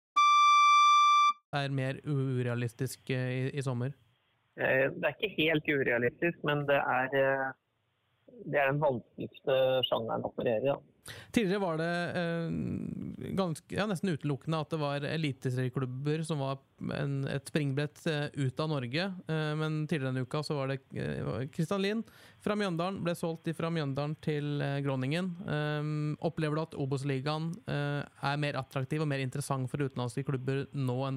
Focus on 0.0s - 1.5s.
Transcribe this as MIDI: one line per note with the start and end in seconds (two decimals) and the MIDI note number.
0.17 1.29 86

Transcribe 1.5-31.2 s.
er mer urealistisk eh, i, i sommer? Eh, Det er ikke helt urealistisk, men det er, eh, det er den vanskeligste sjangeren å operere i. Ja. Tidligere var det eh, ganske, ja, nesten utelukkende at det var eliteserieklubber som var en, et springbrett eh, ut av Norge. Eh, men tidligere denne uka så var det Kristian Lien fra Mjøndalen ble solgt fra Mjøndalen til Groningen. Opplever du at Obos-ligaen er mer attraktiv og mer interessant for utenlandske klubber nå enn